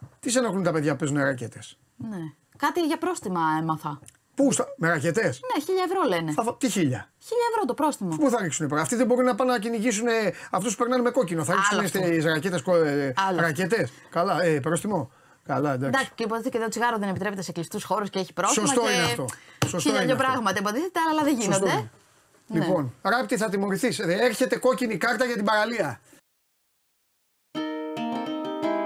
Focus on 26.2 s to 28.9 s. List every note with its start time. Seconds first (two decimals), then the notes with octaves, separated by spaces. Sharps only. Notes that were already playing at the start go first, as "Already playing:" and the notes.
27.55 D#4 A4 A#4
27.97 A#3 A5
28.12 C4 A4
28.26 D#4
28.45 G4
28.62 G#3 E4 G4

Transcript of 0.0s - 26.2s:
Τι σε ενοχλούν τα παιδιά που παίζουν ρακέτες; Ναι. Κάτι για πρόστιμα έμαθα. Πού στα... με ρακέτε. Ναι, χίλια ευρώ λένε. Θα... φα- Τι χίλια; Χίλια ευρώ το πρόστιμο. Πού θα ρίξουν τώρα. Αυτοί δεν μπορούν να πάνε να κυνηγήσουν αυτούς που περνάνε με κόκκινο. Θα Άλλο ρίξουν αυτό. στις ρακέτες. Άλλο. Ρακέτε. Καλά, ε, πρόστιμο. Καλά, εντάξει. Εντάξει, και υποτίθεται και το τσιγάρο δεν επιτρέπεται σε κλειστούς χώρους και έχει πρόστιμα. Σωστό και είναι αυτό. Σωστό χίλια είναι δυο αυτό. πράγματα υποτίθεται, αλλά δεν Σωστό γίνονται. είναι. Λοιπόν, ράπτη θα τιμωρηθείς. Έρχεται κόκκινη κάρτα για την παραλία.